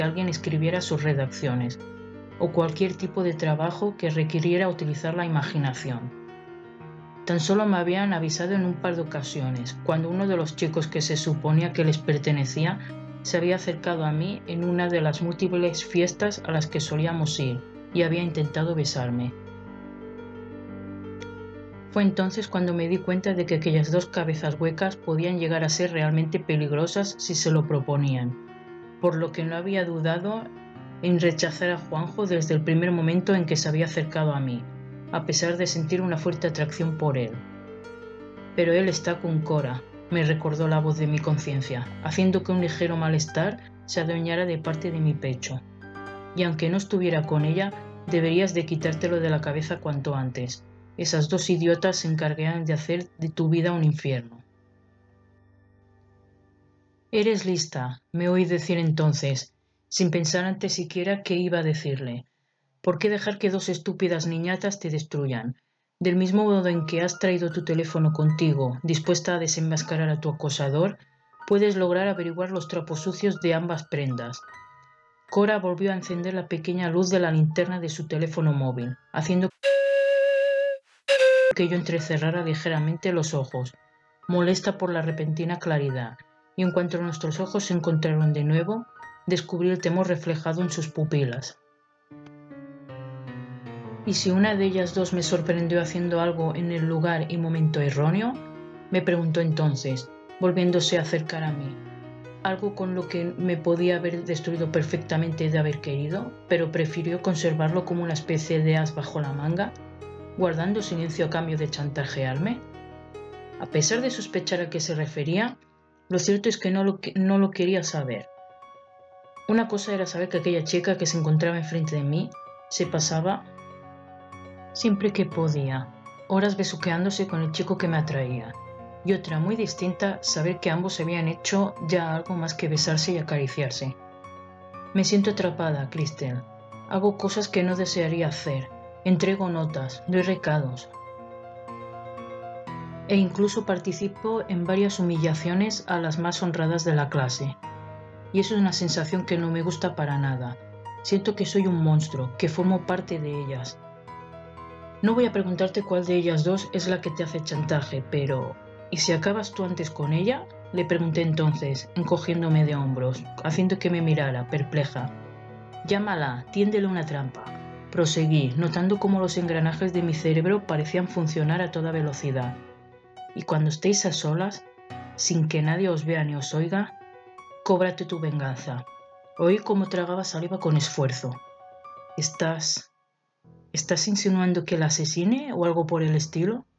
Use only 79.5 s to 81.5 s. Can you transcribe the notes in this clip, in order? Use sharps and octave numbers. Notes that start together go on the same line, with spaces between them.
C#5
C#5
C5